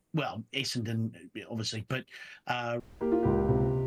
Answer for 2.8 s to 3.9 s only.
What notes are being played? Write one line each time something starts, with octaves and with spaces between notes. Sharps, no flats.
A#3 G4
F4
C#2 G4
C3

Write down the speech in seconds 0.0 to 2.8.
well, Essendon, obviously, but uh,